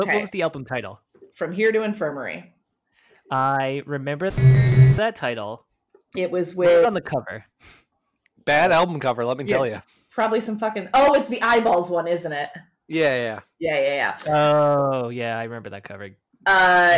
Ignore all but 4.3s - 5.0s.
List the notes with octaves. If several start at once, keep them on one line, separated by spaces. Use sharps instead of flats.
C3
B2
C3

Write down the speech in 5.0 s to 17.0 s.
that title. It was What was with on the cover? Bad album cover, let me tell you. probably some fucking. Oh, it's the eyeballs one, isn't it? Yeah, yeah. Yeah, yeah, yeah. Oh, yeah, I remember that cover. I